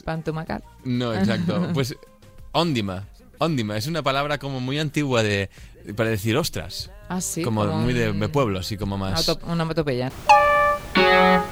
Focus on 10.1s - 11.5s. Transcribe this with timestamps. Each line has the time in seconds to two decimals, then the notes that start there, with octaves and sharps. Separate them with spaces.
10.29 D5 G#5
10.97 F#3 G#4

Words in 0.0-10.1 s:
pantumacat. no, exacto. Pues óndima. Óndima es una palabra como muy antigua de para decir ostras. Ah, sí. como, muy de, de pueblo, así como más. auto- una onomatopeya,